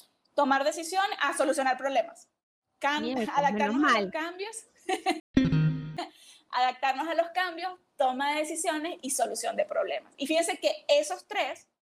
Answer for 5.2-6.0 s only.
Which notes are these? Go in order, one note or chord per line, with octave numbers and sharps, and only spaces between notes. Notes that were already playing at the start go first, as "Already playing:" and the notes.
C4
E3
D#3